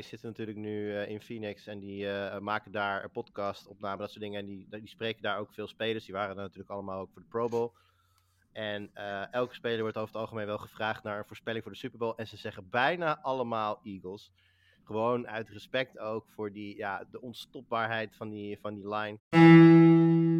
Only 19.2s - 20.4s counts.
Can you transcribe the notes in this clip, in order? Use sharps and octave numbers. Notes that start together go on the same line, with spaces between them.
E3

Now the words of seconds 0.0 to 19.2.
zitten natuurlijk nu uh, in Phoenix en die uh, maken daar een podcast, opname, dat soort dingen. En die, die spreken daar ook veel spelers, die waren er natuurlijk allemaal ook voor de Pro Bowl. En uh, elke speler wordt over het algemeen wel gevraagd naar een voorspelling voor de Super Bowl. En ze zeggen bijna allemaal Eagles. Gewoon uit respect ook voor die, ja, de onstopbaarheid van die, van die line.